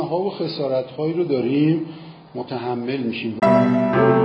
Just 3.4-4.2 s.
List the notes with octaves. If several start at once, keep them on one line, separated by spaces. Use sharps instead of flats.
B2 G3 E5
C3 F#3 A3